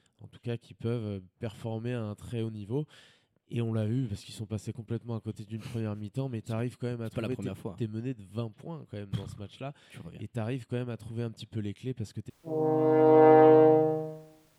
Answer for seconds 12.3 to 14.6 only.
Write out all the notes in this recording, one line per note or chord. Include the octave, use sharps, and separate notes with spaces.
C3 D#3